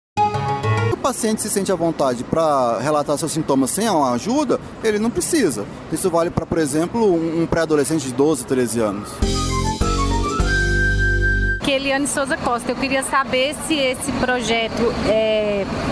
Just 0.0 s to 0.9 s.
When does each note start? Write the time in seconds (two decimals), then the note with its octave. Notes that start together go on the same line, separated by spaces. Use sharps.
0.17 G#4
0.34 C#3
0.48 C#4
0.63 A2
0.77 A#4